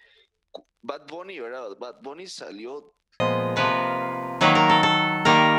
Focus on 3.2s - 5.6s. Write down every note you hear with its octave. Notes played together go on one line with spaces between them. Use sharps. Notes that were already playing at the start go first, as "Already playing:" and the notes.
Already playing: A#2 F3 G#3 B3 D#5
C3 F3 A#3 B4
D#3 F#3 A#3 B4
A#4
A4
A4
D#3 G3 A#3 A#4